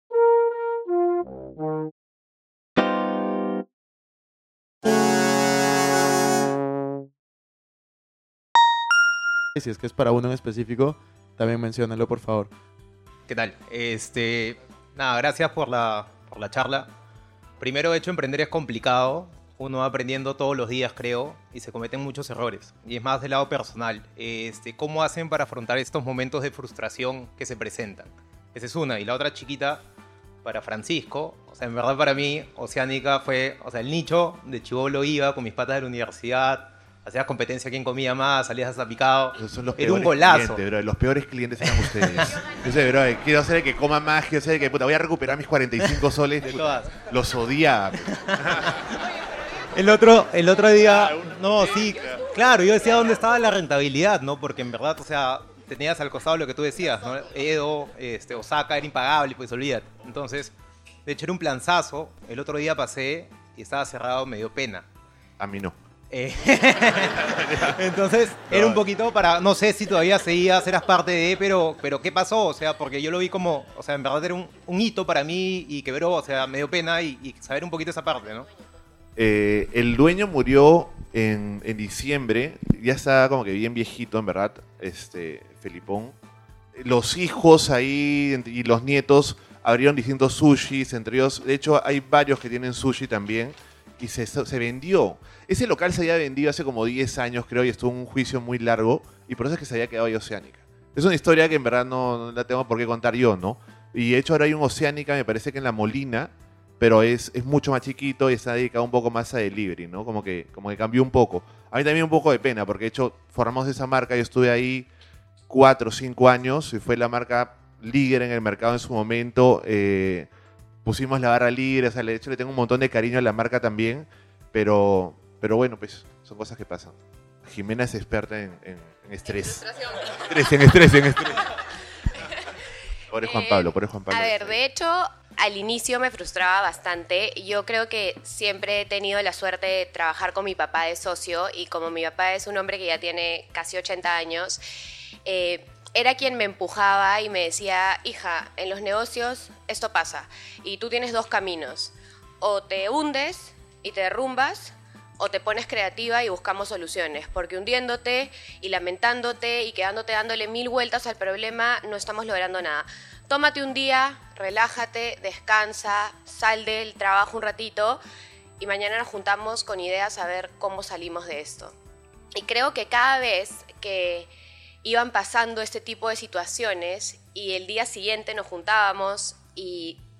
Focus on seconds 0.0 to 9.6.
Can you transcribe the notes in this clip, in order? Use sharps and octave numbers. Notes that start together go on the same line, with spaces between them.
A#4
A#4
F4
C2
D#3
G3 B3 D#4 F4 G4 C5
C#3 F#3 A3 F#4 G#5
A#5
F6